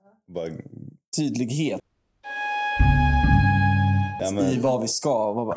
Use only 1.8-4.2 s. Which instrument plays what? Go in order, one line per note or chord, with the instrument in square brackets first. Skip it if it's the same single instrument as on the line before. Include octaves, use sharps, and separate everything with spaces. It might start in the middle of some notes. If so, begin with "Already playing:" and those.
[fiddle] G#5
[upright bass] C#2 B3
G2 C#3